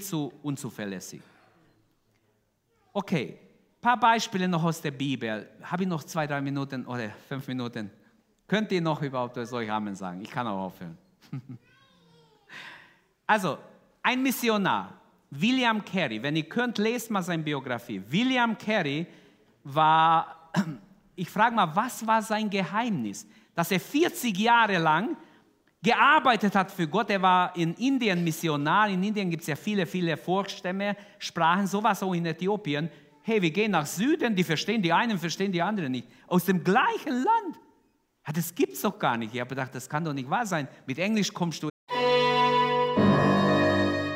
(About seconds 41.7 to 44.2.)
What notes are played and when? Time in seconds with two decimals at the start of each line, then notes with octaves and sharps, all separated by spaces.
41.90 G2 D3 B3 B4 B5
42.96 G1 G2 D3 F4 C#5 D#5